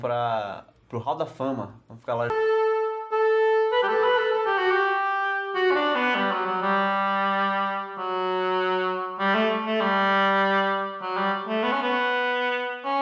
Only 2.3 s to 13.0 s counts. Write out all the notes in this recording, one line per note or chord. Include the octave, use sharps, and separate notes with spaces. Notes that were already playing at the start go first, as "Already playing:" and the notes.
Already playing: A4
A4
B4
G4
A4
B4
A4
A4
G4
F#4
G4
F#4
C#4
D4
B3
G3
F#3
F#3
G3
F#3
G3
A3
A3
G3
F#3
G3
A3
B3
C#4
B3
C#4